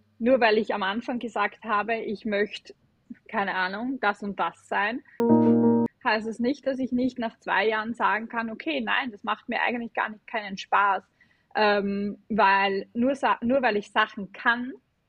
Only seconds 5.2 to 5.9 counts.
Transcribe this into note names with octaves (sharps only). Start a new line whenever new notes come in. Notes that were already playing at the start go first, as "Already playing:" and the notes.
Already playing: A#3
A#2 D#4
A#3
A#3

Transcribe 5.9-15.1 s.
heißt es nicht, dass ich nicht nach zwei Jahren sagen kann, okay, nein, das macht mir eigentlich gar nicht keinen Spaß. Ähm, weil nur, nur weil ich Sachen kann,